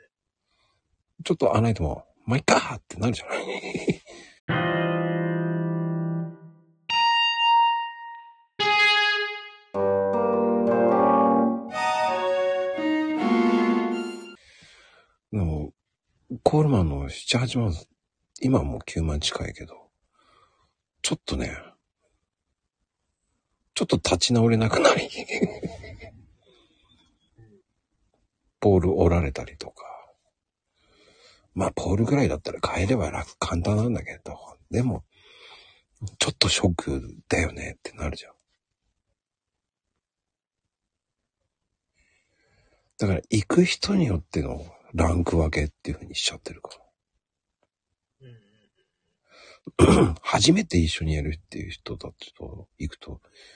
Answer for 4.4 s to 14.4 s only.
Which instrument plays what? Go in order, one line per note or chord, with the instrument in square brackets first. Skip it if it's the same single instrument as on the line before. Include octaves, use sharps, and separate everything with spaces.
[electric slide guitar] E3 G3 D4 F4 C5 D#5
[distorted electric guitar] A#5
G#4
[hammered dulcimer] G2
A#3
F4
A#2 C5
C#4 G4
[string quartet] D#5 F#5 A5 A#5 D#6
F#4 C#5
D#4
G#3 A#3 B3 F4 F#4 A4
F6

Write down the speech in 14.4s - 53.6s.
でも、コールマンの7、8万、今もう9万近いけど、ちょっとね、ちょっと立ち直れなくなり、ポール折られたりとか。まあ、ポールぐらいだったら変えれば楽、簡単なんだけど、でも、ちょっとショックだよねってなるじゃん。だから行く人によってのランク分けっていう風にしちゃってるから。初めて一緒にやるっていう人たちと行くと、